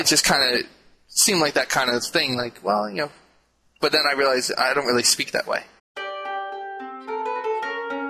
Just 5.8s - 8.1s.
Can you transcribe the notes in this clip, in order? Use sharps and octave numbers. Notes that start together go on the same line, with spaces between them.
G4 D5
G4
G4
C4
A4 A#4
B4
F#4
A4
C#4 A#4
C#4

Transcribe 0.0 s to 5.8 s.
it just kind of seemed like that kind of thing. Like, well, you know, but then I realized I don't really speak that way.